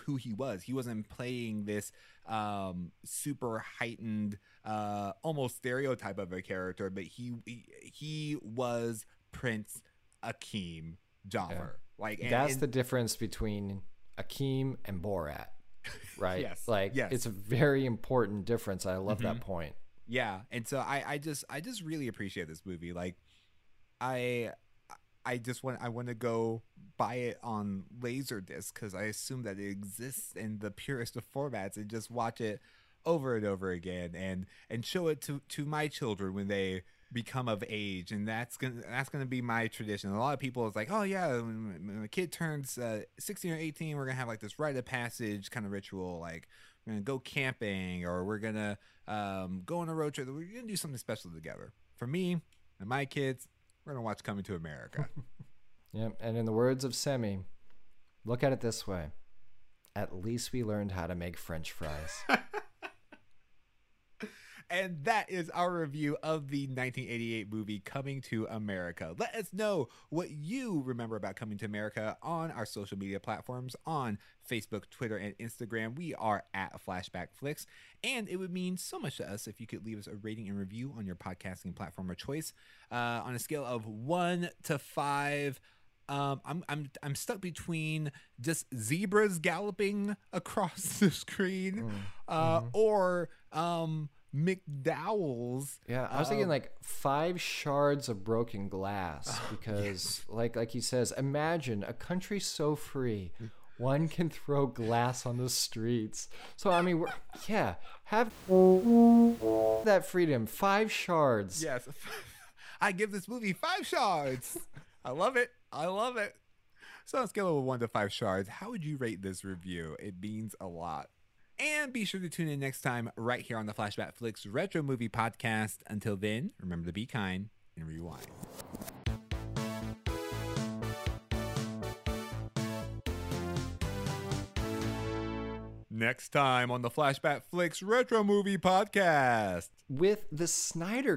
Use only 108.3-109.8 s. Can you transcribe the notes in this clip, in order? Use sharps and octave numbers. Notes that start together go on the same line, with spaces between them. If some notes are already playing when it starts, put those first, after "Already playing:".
F#3
A#3
A2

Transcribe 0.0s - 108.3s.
who he was. He wasn't playing this um, super heightened, uh, almost stereotype of a character, but he he, he was Prince Akeem Joffer. Yeah. Like and, that's and, the difference between Akeem and Borat, right? yes. Like yes. it's a very important difference. I love mm-hmm. that point. Yeah, and so I I just I just really appreciate this movie. Like I I just want I want to go buy it on Laserdisc because I assume that it exists in the purest of formats and just watch it over and over again and and show it to to my children when they become of age and that's gonna that's gonna be my tradition. A lot of people is like oh yeah when, a kid turns uh, 16 or 18 we're gonna have like this rite of passage kind of ritual like we're gonna go camping or we're gonna um, go on a road trip we're gonna do something special together. For me and my kids we're gonna watch coming to america. Yep and in the words of Semmi look at it this way at least we learned how to make french fries And that is our review of the 1988 movie Coming to America. Let us know what you remember about Coming to America on our social media platforms on Facebook, Twitter, and Instagram. We are at Flashback Flicks. And it would mean so much to us if you could leave us a rating and review on your podcasting platform of choice uh, on a scale of one to five. Um, I'm I'm I'm stuck between just zebras galloping across the screen, mm. uh, mm-hmm. or um, McDowell's. Yeah, I was thinking um, like five shards of broken glass oh, because, like, like he says, imagine a country so free, one can throw glass on the streets. So I mean, yeah, have